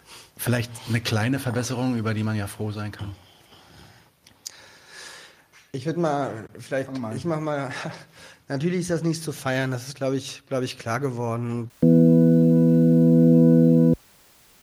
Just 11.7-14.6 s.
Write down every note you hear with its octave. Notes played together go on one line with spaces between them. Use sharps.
E3 B3